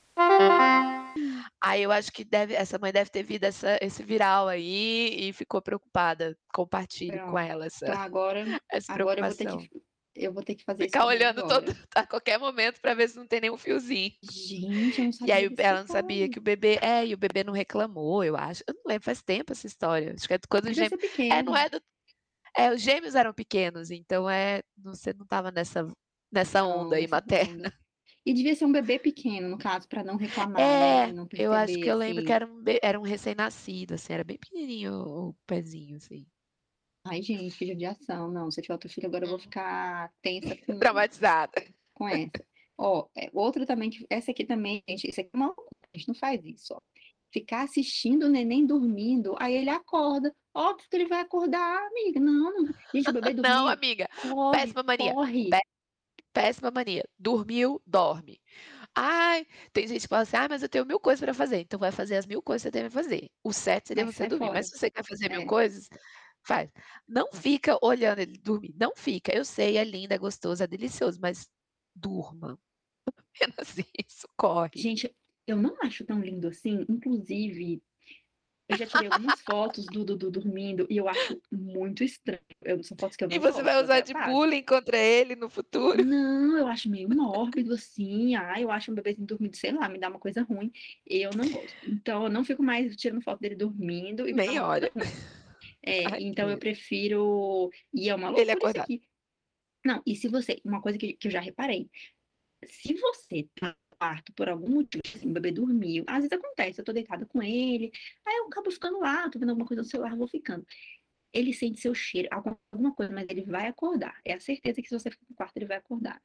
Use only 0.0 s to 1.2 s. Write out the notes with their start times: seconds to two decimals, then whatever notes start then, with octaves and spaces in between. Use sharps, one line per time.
0.19 F4
0.29 G4
0.39 G3
0.49 F4
0.59 C4